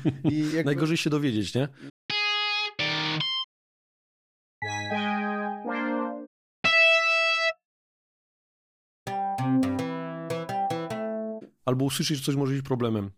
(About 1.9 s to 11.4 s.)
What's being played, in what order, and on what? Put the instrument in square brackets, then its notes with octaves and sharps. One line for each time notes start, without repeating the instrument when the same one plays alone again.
[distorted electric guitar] G#4
D#3 D5
C6
[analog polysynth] G#2 G#5 B6
G#3 D#5 G5 G#5
A#3 D4 C5
[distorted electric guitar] E5
[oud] G3
C3
G2
E3
E3
G3
E3
A3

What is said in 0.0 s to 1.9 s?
Jakby... Najgorzej się dowiedzieć, nie?